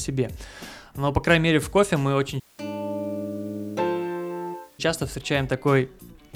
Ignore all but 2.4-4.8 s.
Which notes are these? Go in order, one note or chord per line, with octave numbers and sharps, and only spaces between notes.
G#2 D4
F3 A4 C5 A5